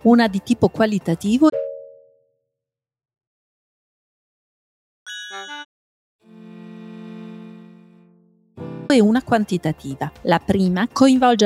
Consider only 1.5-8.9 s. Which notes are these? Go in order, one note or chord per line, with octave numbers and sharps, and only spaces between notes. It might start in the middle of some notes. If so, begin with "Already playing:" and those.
A#4 C#5 D#5
F#6 G#6 F#7
G3
D4
F3 A3
C3 E3 A3 D4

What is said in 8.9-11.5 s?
e una quantitativa. La prima coinvolge